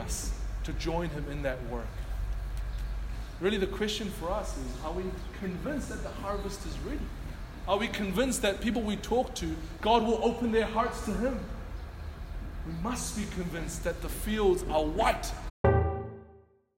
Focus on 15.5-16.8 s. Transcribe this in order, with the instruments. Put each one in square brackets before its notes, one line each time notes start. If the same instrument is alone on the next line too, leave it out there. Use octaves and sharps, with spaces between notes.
[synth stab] E2 A2 G4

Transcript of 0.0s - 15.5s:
us to join Him in that work. Really, the question for us is are we convinced that the harvest is ready? Are we convinced that people we talk to, God will open their hearts to Him? We must be convinced that the fields are white